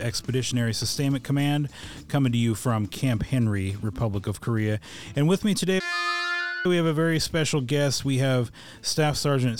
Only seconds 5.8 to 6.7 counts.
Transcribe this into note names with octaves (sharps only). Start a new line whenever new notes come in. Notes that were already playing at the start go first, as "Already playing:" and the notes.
Already playing: F4
D#6
E6
F6
F#6